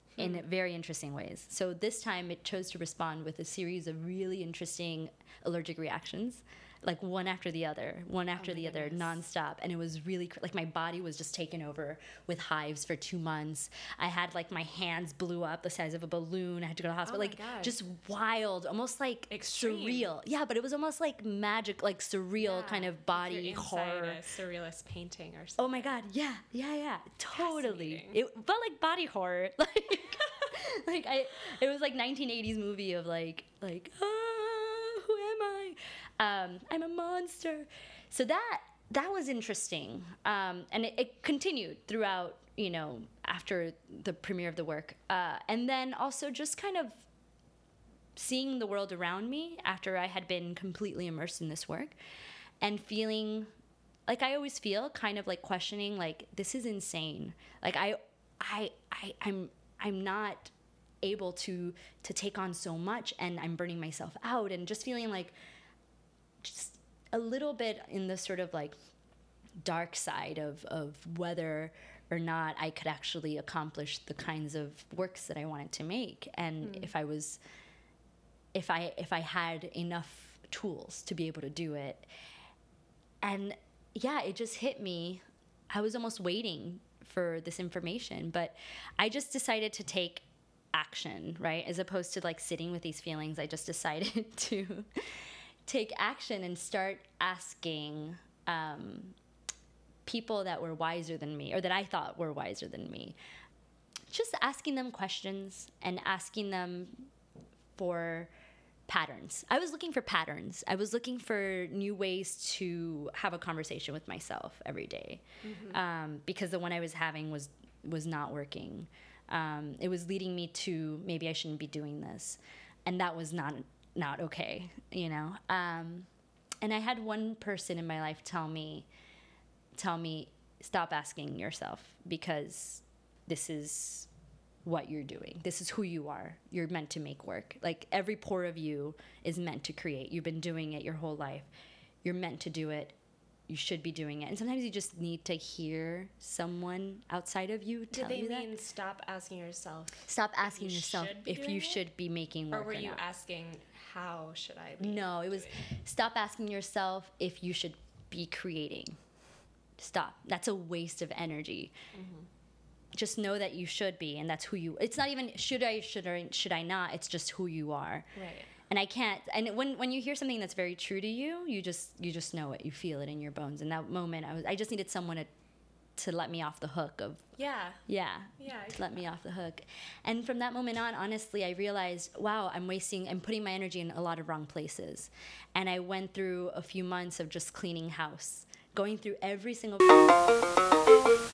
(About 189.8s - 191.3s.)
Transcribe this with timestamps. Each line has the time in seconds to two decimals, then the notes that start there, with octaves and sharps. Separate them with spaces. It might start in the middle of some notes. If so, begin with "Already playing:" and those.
Already playing: F#4
189.89 D#3 D#4
190.09 F3 F4
190.28 A#3
190.42 F3
190.57 F#3
190.72 D#3 D#4
190.87 C4 A4
191.05 A#3 A#4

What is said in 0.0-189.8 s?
hmm. in very interesting ways. So this time it chose to respond with a series of really interesting allergic reactions like one after the other, one after my the other, nonstop. And it was really cr- like my body was just taken over with hives for two months. I had like my hands blew up the size of a balloon. I had to go to the hospital. my like God. just wild, almost like Extreme. surreal. Yeah, but it was almost like magic, like surreal Yeah, kind of body horror. Surrealist painting or something. Oh my god, yeah, yeah, yeah, totally. It felt like body horror, like, like I, it was like 1980s movie of like, like, ah, who am I? Um, I'm a monster. So that that was interesting, um, and it, it continued throughout. You know, after the premiere of the work, uh, and then also just kind of seeing the world around me after I had been completely immersed in this work and feeling like I always feel kind of like questioning like this is insane. Like I I I I'm I'm not able to to take on so much and I'm burning myself out and just feeling like just a little bit in the sort of like dark side of, of whether or not I could actually accomplish the kinds of works that I wanted to make and hmm. if I was if I if I had enough tools to be able to do it. And yeah, it just hit me. I was almost waiting for this information, but I just decided to take action, right? As opposed to like sitting with these feelings, I just decided to take action and start asking um, people that were wiser than me or that I thought were wiser than me. Just asking them questions and asking them for patterns. I was looking for patterns. I was looking for new ways to have a conversation with myself every day. Um, because the one I was having was was not working. Um, it was leading me to maybe I shouldn't be doing this, and that was not not okay. You know. Um, and I had one person in my life tell me, tell me, stop asking yourself because this is what you're doing. This is who you are. You're meant to make work. Like every pore of you is meant to create. You've been doing it your whole life. You're meant to do it. You should be doing it. And sometimes you just need to hear someone outside of you tell you that. they mean stop asking yourself, Stop asking you yourself if you it? should be making work or were you not. asking how should I? Be? No, it was stop asking yourself if you should be creating. Stop. That's a waste of energy. Mm-hmm. Just know that you should be, and that's who you. It's not even should I, should I, should I not. It's just who you are. Right. And I can't. And when when you hear something that's very true to you, you just you just know it. You feel it in your bones. In that moment, I was I just needed someone to to let me off the hook of Yeah. yeah. Yeah, To let me off the hook. And from that moment on, honestly, I realized, wow, I'm wasting, I'm putting my energy in a lot of wrong places. And I went through a few months of just cleaning house, going through every single